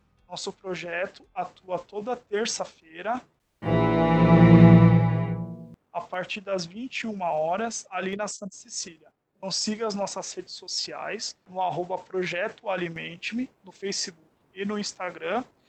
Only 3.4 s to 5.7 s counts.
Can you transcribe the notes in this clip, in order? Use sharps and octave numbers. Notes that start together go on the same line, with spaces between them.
A#1 E3